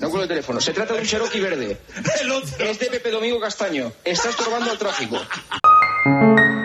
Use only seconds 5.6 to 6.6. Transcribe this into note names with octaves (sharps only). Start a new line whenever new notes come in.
D#6
C7
C#3
A3
A#6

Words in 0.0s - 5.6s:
No cuelgue el teléfono. Se trata de un Cherokee verde. Es de Pepe Domingo Castaño. Está estorbando al tráfico.